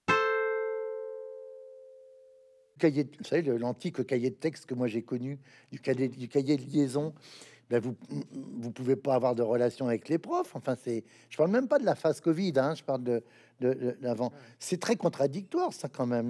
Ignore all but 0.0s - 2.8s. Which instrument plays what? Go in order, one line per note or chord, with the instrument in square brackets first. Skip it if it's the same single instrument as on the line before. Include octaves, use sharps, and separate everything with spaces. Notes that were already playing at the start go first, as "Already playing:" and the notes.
[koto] A4 C5